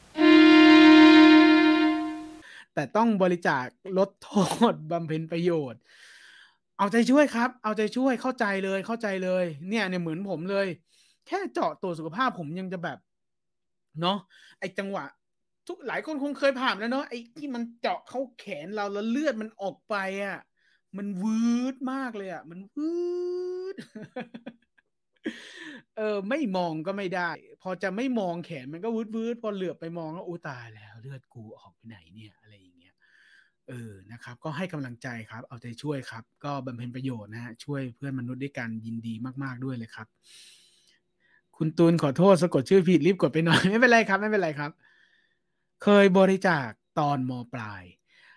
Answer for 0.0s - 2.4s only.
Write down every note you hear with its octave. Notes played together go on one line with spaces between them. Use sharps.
D#4 F4